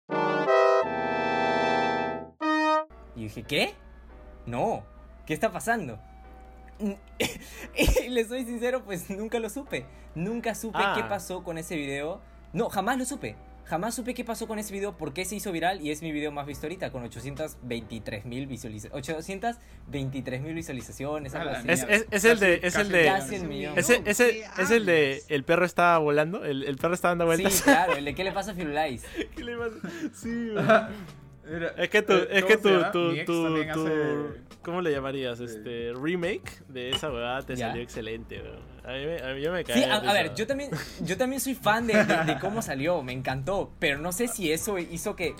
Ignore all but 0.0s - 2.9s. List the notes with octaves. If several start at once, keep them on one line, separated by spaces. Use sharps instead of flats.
D#3 F#3 G#3 D4
G4 B4 C5 D#5 E5
E2 C3 A#3 E5 G5 A5
D#4 D#5